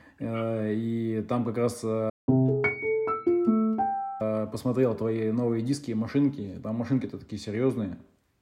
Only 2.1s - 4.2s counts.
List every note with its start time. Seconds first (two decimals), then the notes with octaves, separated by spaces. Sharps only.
2.28 C3
2.48 G#4
2.64 C#7
2.82 A4
3.07 E6
3.26 F4
3.47 A3
3.78 G5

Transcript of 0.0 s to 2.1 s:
и там как раз